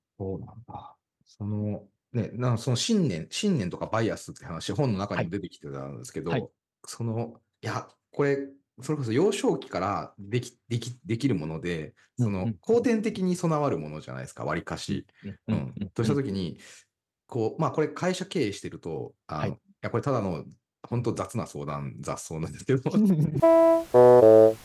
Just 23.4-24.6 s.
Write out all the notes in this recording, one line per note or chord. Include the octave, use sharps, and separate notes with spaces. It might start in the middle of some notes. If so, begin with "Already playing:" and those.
E4
B2
A2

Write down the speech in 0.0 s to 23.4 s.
そうなんだ。その、ね、なんかその信念、信念とかバイアスって話、本の中にも出てきてたんですけど、はい。その、いや、これ、それこそ幼少期からでき、でき、できるもので、その後天的に備わるものじゃないですか、割かし。うん。としたときに、こう、まあ、これ会社経営してると、あの、はい。い、や、これただの、本当雑な相談、雑草なんですけど、